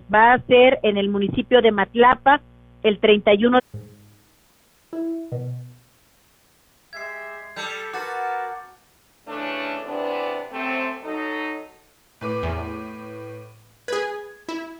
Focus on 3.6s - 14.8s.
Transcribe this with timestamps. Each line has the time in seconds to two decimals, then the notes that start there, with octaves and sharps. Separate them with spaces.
3.74 G#2
4.93 E4
5.32 B2
6.93 G#3 G4 E5 G#6 C7
7.56 G3 A4 G6 C#7
7.93 F#4 A#4 B4 A5 D6 A6
9.28 C#3 E3 A3 C#4 D4
9.85 E2 C3 E3 B3 D4
10.51 F#2 C3 A3 C4
11.03 F#3 D#4 A4
12.21 A2 B4 D6
12.43 E2
13.88 G#4 B4 G#6
14.49 E4